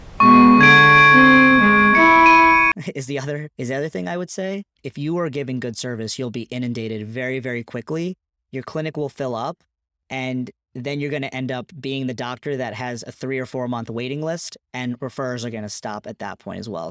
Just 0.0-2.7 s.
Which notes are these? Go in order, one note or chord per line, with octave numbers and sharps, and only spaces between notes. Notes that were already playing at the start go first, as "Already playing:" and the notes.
B2 G#3 C#6
D3 G#6 D7
C4
G#3
E4 C#7
D#7